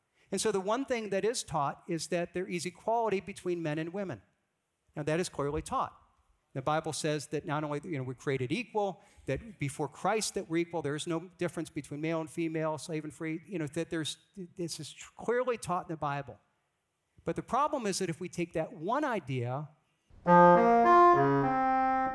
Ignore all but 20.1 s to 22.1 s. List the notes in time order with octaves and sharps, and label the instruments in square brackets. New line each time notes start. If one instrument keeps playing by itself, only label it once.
[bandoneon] F3
A#3
F4
C#3
C4